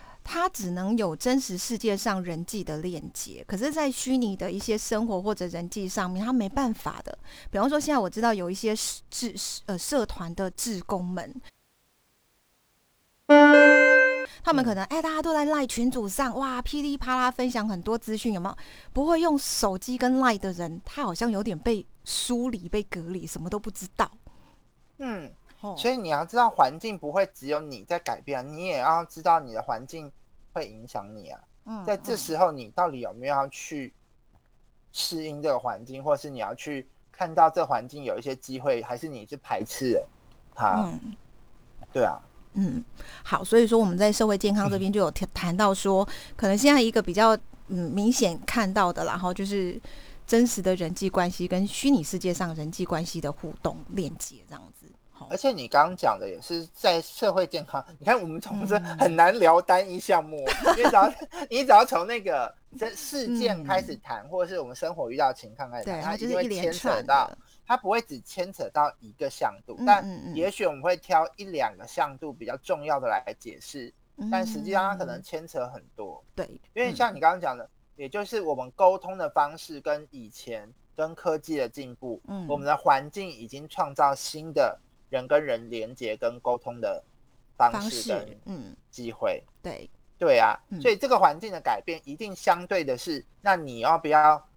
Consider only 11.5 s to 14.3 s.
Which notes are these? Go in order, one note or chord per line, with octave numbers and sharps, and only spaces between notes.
D4
C5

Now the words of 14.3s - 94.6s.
他们可能哎，大家都在赖群组上，哇，噼里啪啦分享很多资讯，有没有？不会用手机跟赖的人，他好像有点被疏离、被隔离，什么都不知道。嗯，所以你要知道，环境不会只有你在改变，你也要知道你的环境会影响你啊。在这时候，你到底有没有要去适应这个环境，或是你要去看到这环境有一些机会，还是你是排斥它？嗯，对啊，嗯，好，所以说我们在社会健康这边就有谈谈到说，可能现在一个比较嗯明显看到的，然后就是真实的人际关系跟虚拟世界上人际关系的互动链接这样子。而且你刚刚讲的也是在社会健康，你看我们总是很难聊单一项目， 因为只要你只要从那个这事件开始谈，或者是我们生活遇到情况开始谈，它就会牵扯到，它不会只牵扯到一个向度，但也许我们会挑一两个向度比较重要的来解释，但实际上它可能牵扯很多。对，因为像你刚刚讲的，也就是我们沟通的方式跟以前跟科技的进步，嗯，我们的环境已经创造新的。人跟人连接跟沟通的方式跟嗯。机会，对。对啊，所以这个环境的改变一定相对的是，那你要不要